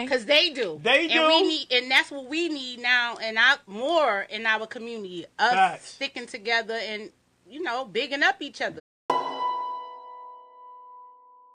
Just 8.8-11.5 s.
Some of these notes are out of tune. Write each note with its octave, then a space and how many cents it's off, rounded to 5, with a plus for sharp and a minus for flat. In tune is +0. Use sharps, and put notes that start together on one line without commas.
B5 +10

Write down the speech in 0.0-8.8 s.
Because they do. They do. And we need, and that's what we need now, and our, more in our community. Us Facts. sticking together and you know bigging up each other.